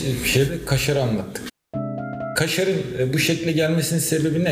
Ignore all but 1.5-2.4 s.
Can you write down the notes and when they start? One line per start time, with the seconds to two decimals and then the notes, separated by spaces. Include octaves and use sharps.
1.74 C3 G#3 D4 E5
1.98 F5
2.13 F5
2.20 E5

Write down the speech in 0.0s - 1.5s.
şeyde kaşarı anlattık.